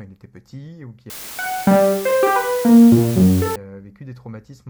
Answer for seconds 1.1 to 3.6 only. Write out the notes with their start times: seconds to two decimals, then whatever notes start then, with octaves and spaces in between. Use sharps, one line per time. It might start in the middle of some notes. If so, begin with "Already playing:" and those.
1.39 F#5
1.67 G3
2.05 C5
2.23 G4
2.36 B4
2.65 A#3
2.92 A#2
3.16 F#2
3.42 A4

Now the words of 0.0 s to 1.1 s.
il était petit ou qui